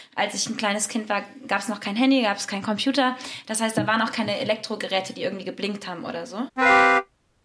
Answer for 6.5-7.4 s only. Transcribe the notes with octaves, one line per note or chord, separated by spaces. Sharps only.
C4 G4 B4 F5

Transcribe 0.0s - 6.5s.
als ich ein kleines Kind war, gab es noch kein Handy, gab es keinen Computer. Das heißt, da waren auch keine Elektrogeräte, die irgendwie geblinkt haben oder so.